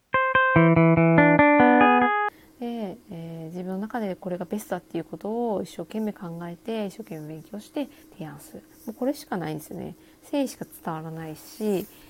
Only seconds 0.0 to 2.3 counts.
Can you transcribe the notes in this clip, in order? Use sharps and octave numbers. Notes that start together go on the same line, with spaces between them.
C5
C5
E3
E3
E3
D4
D4
B3
G#4
G#4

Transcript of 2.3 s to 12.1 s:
で、えー、自分の中でこれがベストだっていうことを一生懸命考えて一生懸命勉強して提案する。もうこれしかないんですよね。誠意しか伝わらないし